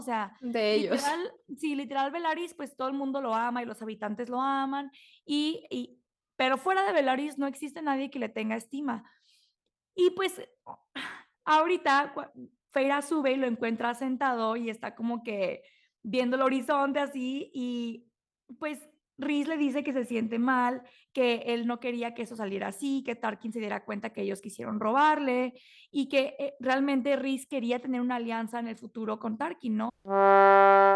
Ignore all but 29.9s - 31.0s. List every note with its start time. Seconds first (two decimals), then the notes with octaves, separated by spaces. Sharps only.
30.08 G3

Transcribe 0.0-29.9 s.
O sea, De ellos. literal, sí, literal Velaris pues todo el mundo lo ama y los habitantes lo aman y, y pero fuera de Velaris no existe nadie que le tenga estima. Y pues ahorita Feira sube y lo encuentra sentado y está como que viendo el horizonte así y pues Rhys le dice que se siente mal, que él no quería que eso saliera así, que Tarkin se diera cuenta que ellos quisieron robarle y que eh, realmente Rhys quería tener una alianza en el futuro con Tarkin, ¿no?